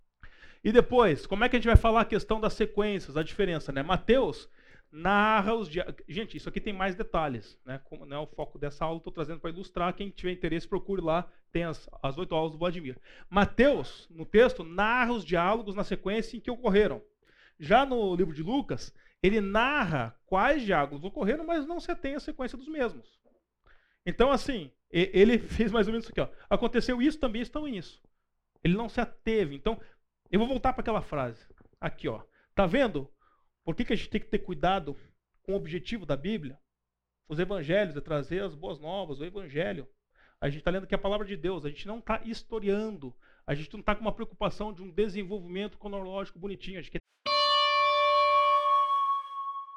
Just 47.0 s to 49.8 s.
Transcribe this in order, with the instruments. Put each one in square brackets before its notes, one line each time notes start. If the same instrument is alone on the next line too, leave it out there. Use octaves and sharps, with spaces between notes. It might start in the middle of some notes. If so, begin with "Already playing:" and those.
[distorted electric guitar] D5 [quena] C#6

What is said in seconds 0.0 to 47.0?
E depois, como é que a gente vai falar a questão das sequências, a diferença, né? Mateus narra os dias. Gente, isso aqui tem mais detalhes, né? Como não é o foco dessa aula, estou trazendo para ilustrar. Quem tiver interesse, procure lá, tem as, as oito aulas do Vladimir. Mateus, no texto, narra os diálogos na sequência em que ocorreram. Já no livro de Lucas, ele narra quais diálogos ocorreram, mas não se tem a sequência dos mesmos. Então, assim, ele fez mais ou menos isso aqui. Ó. Aconteceu isso, também estão isso. Ele não se ateve. Então, eu vou voltar para aquela frase. Aqui, ó. Tá vendo? Por que, que a gente tem que ter cuidado com o objetivo da Bíblia? Os evangelhos, é trazer as boas novas, o evangelho. A gente está lendo que é a palavra de Deus, a gente não está historiando, a gente não está com uma preocupação de um desenvolvimento cronológico bonitinho, a gente quer